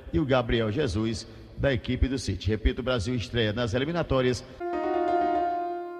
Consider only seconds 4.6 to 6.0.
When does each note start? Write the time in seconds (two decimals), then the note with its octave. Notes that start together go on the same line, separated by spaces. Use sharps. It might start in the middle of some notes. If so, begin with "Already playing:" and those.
Already playing: F4
4.73 D#4
4.84 F#4
4.94 F4
5.08 F4
5.21 D#4
5.35 F4